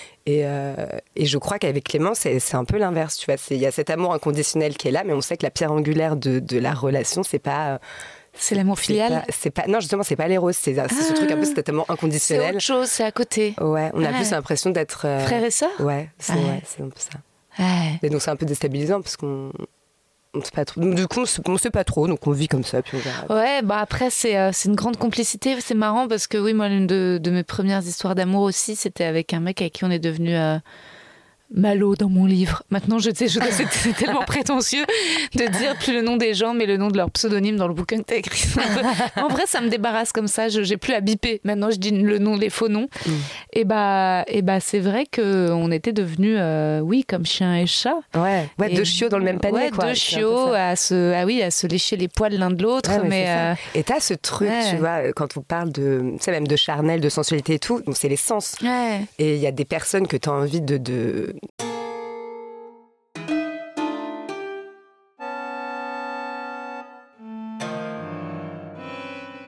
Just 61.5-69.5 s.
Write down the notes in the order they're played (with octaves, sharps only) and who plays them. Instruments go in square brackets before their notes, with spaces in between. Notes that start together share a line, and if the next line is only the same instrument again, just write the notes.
[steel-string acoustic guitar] A#3 G#4 A4
[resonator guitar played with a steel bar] E3 G#3
D#4 E5
A3 D4 D#4 F4
G4
[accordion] B3 C#4 A5
[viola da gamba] A3
[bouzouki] D#3 F3 A#3
[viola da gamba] G2 E3 F#3
C4 C#4 B4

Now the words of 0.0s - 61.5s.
Et, euh, et je crois qu'avec Clément, c'est c'est un peu l'inverse. Tu vois, C'est- il y a cet amour inconditionnel qui est là, mais on sait que la pierre angulaire de, de la relation, c'est pas. euh, C'est l'amour c'est filial. pas- C'est pas, non, justement, c'est pas l'éros. C'est c'est ce Ah. truc un peu, cet amour C'est inconditionnel. autre chose, c'est à côté. Ouais, on a Ouais. plus l'impression d'être. euh, Frère et sœur Ouais, c'est Ouais. ouais, c'est un peu ça. Ouais. Et donc c'est un peu déstabilisant parce qu'on. Du coup, on on sait pas trop, donc on vit comme ça, puis on verra. Ouais, bah après, c'est euh, une grande complicité. C'est marrant parce que, oui, moi, l'une de, de mes premières histoires d'amour aussi, c'était avec un mec avec qui on est devenu Malo dans mon livre. Maintenant, je sais, je c'est tellement prétentieux de dire plus le nom des gens, mais le nom de leur pseudonyme dans le bouquin que t'as écrit. En vrai, ça me débarrasse comme ça. Je j'ai plus à biper. Maintenant, je dis le nom, les faux noms. Mm. Et bah, et bah, c'est vrai que on était devenus, euh, oui, comme chien et chat. Ouais, ouais, deux chiots dans le même panier, ouais, quoi. Deux chiots à se, ah oui, à se lécher les poils l'un de l'autre. mais, euh... et t'as ce truc, tu vois, quand on parle de, tu sais, même de charnel, de sensualité et tout. Donc c'est les sens. Et il y a des personnes que t'as envie de, de